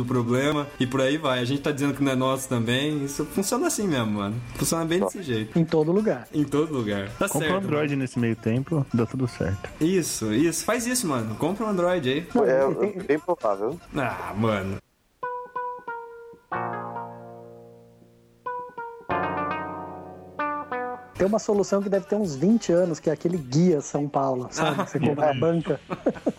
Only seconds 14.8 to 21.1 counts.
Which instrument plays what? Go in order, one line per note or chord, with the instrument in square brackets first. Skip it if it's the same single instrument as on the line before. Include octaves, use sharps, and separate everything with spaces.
[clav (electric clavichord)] B4
B4
A#4
A#2 F3 F#4
G#4
A#4
B4
A#4
F#2 D3 F3 F4
D#4
D4
D#4
D4
B3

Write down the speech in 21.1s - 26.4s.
Tem uma solução que deve ter uns 20 anos, que é aquele guia São Paulo, sabe? Você compra a banca.